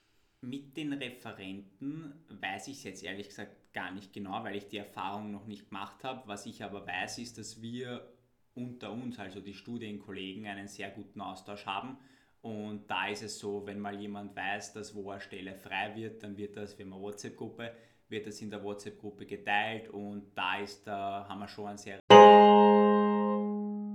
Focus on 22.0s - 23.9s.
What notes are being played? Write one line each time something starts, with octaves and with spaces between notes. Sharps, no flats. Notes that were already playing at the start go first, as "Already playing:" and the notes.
G#3 C5 A#5 F#7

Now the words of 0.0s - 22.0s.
Mit den Referenten weiß ich es jetzt ehrlich gesagt gar nicht genau, weil ich die Erfahrung noch nicht gemacht habe. Was ich aber weiß, ist, dass wir unter uns, also die Studienkollegen, einen sehr guten Austausch haben. Und da ist es so, wenn mal jemand weiß, dass wo eine Stelle frei wird, dann wird das, haben eine WhatsApp-Gruppe, wird das in der WhatsApp-Gruppe geteilt und da ist, da haben wir schon einen sehr